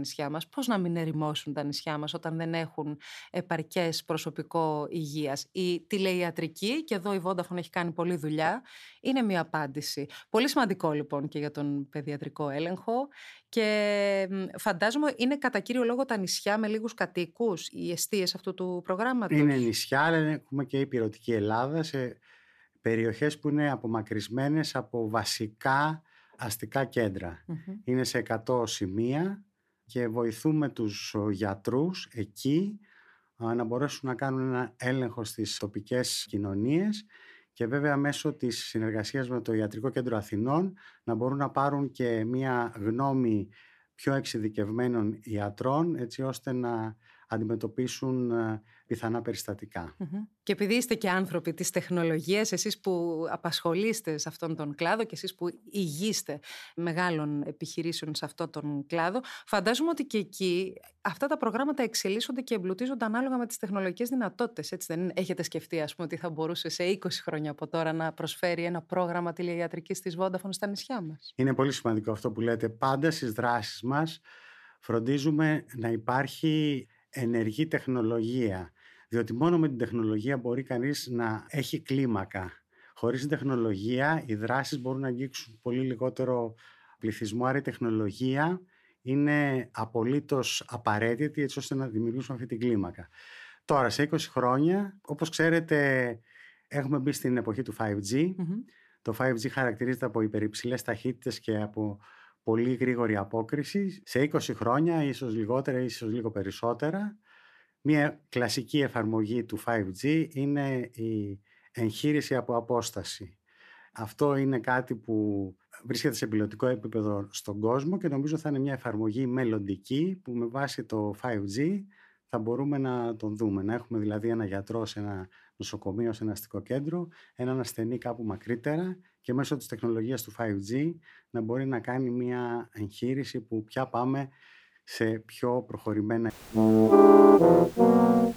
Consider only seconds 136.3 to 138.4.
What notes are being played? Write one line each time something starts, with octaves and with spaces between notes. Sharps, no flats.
A2
G#3 D4 E4 G4
E2 B2 E3 F3
B2 F#3 A#3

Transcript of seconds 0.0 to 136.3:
νησιά μας. Πώς να μην ερημώσουν τα νησιά μας όταν δεν έχουν επαρκές προσωπικό υγείας; Η τηλεϊατρική, και εδώ η Vodafone έχει κάνει πολλή δουλειά, είναι μια απάντηση. Πολύ σημαντικό λοιπόν και για τον παιδιατρικό έλεγχο και φαντάζομαι είναι κατά κύριο λόγο τα νησιά με λίγους κατοίκους οι αιστείες αυτού του προγράμματος; Είναι νησιά, αλλά έχουμε και υπηρετική Ελλάδα σε περιοχές που είναι απομακρυσμένες από βασικά αστικά Είναι σε 100 σημεία και βοηθούμε τους γιατρούς εκεί να μπορέσουν να κάνουν ένα έλεγχο στις τοπικές κοινωνίες και βέβαια μέσω της συνεργασίας με το Ιατρικό Κέντρο Αθηνών να μπορούν να πάρουν και μία γνώμη πιο εξειδικευμένων ιατρών έτσι ώστε να αντιμετωπίσουν ε, πιθανά Και επειδή είστε και άνθρωποι της τεχνολογίας, εσείς που απασχολείστε σε αυτόν τον κλάδο και εσείς που ηγείστε μεγάλων επιχειρήσεων σε αυτόν τον κλάδο, φαντάζομαι ότι και εκεί αυτά τα προγράμματα εξελίσσονται και εμπλουτίζονται ανάλογα με τις τεχνολογικές δυνατότητες. Έτσι δεν έχετε σκεφτεί ας πούμε ότι θα μπορούσε σε 20 χρόνια από τώρα να προσφέρει ένα πρόγραμμα τηλεϊατρικής της Vodafone στα νησιά μας; Είναι πολύ σημαντικό αυτό που λέτε. Πάντα στις δράσεις μας φροντίζουμε να υπάρχει ενεργή τεχνολογία. Διότι μόνο με την τεχνολογία μπορεί κανείς να έχει κλίμακα. Χωρίς την τεχνολογία οι δράσεις μπορούν να αγγίξουν πολύ λιγότερο πληθυσμό. Άρα η τεχνολογία είναι απολύτως απαραίτητη έτσι ώστε να δημιουργήσουμε αυτή την κλίμακα. Τώρα σε 20 χρόνια, όπως ξέρετε, έχουμε μπει στην εποχή του 5G. Το 5G χαρακτηρίζεται από υπερυψηλές ταχύτητες και από πολύ γρήγορη απόκριση. Σε 20 χρόνια, ίσως λιγότερα, ίσως λίγο περισσότερα, μια κλασική εφαρμογή του 5G είναι η εγχείρηση από απόσταση. Αυτό είναι κάτι που βρίσκεται σε πιλωτικό επίπεδο στον κόσμο και νομίζω θα είναι μια εφαρμογή μελλοντική που με βάση το 5G θα μπορούμε να τον δούμε. Να έχουμε δηλαδή ένα γιατρό σε ένα νοσοκομείο, σε ένα αστικό κέντρο, έναν ασθενή κάπου μακρύτερα και μέσω της τεχνολογίας του 5G να μπορεί να κάνει μια εγχείρηση που πια πάμε σε πιο προχωρημένα